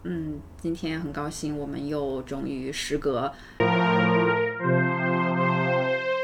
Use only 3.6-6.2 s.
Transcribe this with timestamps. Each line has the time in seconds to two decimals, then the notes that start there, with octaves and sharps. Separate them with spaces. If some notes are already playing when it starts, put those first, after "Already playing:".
Already playing: A2 F3 A#4
4.59 C3 F3 C5
5.35 C5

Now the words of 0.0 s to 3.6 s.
嗯，今天很高兴，我们又终于时隔